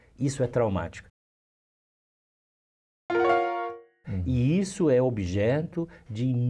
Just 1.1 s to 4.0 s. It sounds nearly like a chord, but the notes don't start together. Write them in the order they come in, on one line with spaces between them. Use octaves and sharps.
F4 A#4 F#5 C#5 F5